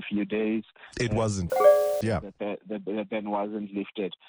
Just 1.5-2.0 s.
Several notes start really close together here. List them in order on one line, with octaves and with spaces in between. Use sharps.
C5 F#5 G#4 D5